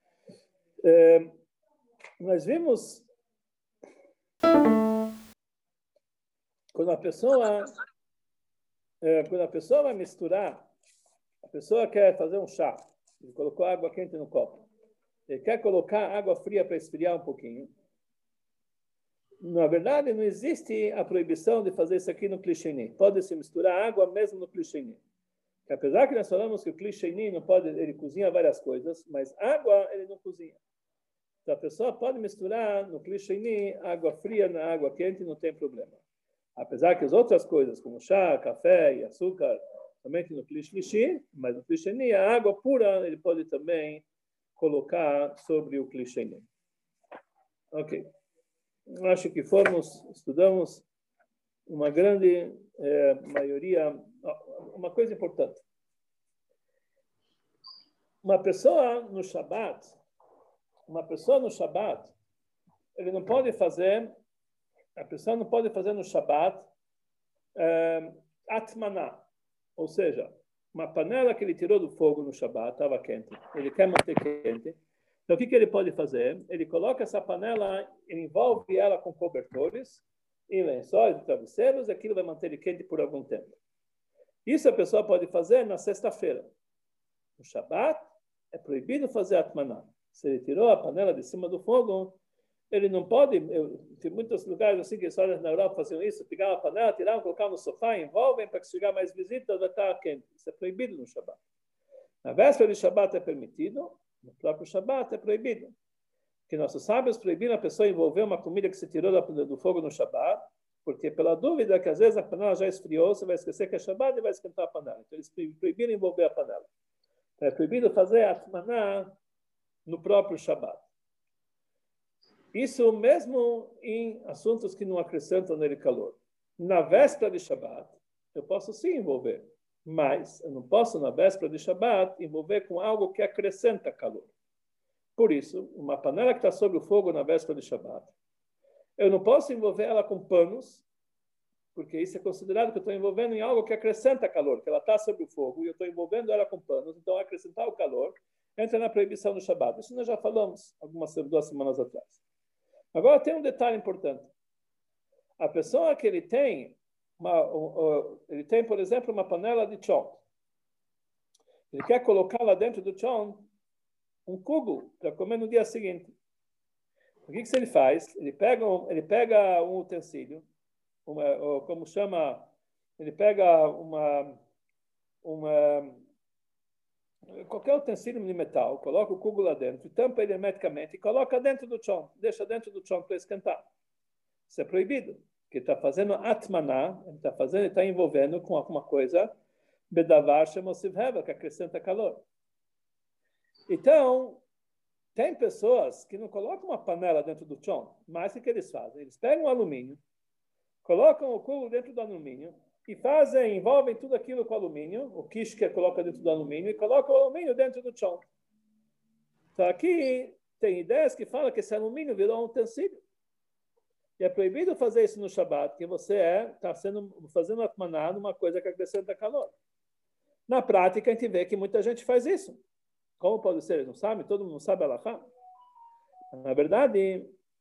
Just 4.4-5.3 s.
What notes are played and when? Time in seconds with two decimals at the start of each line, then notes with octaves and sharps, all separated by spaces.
4.43 E4
4.54 D4
4.65 A3